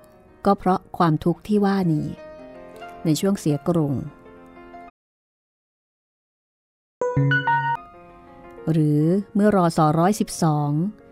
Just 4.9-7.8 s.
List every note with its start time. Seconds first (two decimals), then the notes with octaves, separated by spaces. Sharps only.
7.01 B4
7.17 C#3
7.31 F#6
7.47 A#5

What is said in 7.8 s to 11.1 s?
หรือเมื่อรอสอร้อยสิบสอง